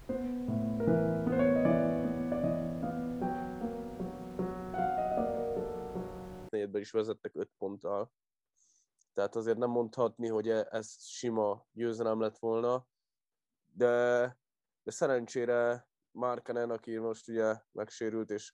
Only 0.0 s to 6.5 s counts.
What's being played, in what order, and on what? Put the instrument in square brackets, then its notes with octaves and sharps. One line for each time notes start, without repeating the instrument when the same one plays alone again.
[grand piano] B3 C5
A2
A#4
E3 B4
B3
C5
C#5
D#5
E3 D5
B3
D5
E3 D#5
B3 F5
F#3 G5
A#3
F#3
F#3
F#5
F#3 F5
D#5
D#5
A#3 D5
A#4
F#3 A4
F#3